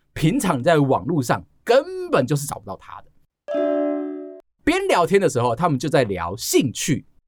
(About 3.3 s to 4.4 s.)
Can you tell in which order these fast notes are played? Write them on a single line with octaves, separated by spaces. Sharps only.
D5 E5 D4 F#4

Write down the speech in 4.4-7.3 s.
边聊天的时候，他们就在聊兴趣。